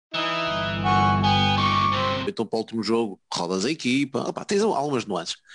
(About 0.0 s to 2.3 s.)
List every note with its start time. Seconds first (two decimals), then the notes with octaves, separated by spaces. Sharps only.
0.14 E3 D#4 E4
0.49 G1
0.85 F#5 G#5 C#6
1.24 B3 G5 G#5
1.57 A#2 D#4 C#6 D6
1.92 F#2 C3 C4